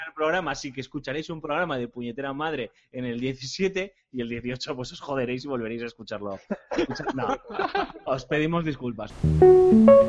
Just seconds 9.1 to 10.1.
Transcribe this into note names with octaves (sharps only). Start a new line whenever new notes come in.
D#2
F#4
A3
C#5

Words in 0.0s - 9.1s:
del programa, así que escucharéis un programa de puñetera madre en el 17 y el 18 pues os joderéis y volveréis a escucharlo. Escucha- No, os pedimos disculpas,